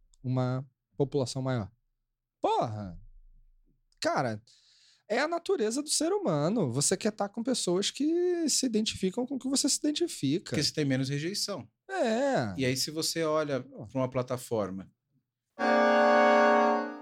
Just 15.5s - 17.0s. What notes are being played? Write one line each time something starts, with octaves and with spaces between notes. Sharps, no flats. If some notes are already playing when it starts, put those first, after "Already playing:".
A#3 C4 D4 G#4 C#5 F#5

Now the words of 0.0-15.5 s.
uma população maior. Porra! Cara, é a natureza do ser humano. Você quer estar com pessoas que se identificam com o que você se identifica. Porque você tem menos rejeição. É. E aí, se você olha para uma plataforma